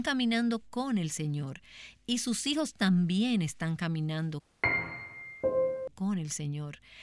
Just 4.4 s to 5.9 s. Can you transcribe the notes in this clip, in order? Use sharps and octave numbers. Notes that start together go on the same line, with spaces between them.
C7
C5